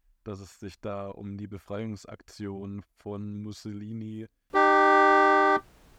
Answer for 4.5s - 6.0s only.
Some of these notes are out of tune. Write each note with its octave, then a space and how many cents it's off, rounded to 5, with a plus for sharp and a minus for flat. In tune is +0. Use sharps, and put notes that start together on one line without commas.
D#4 -35 G4 +0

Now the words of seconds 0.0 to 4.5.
dass es sich da um die Befreiungsaktion von Mussolini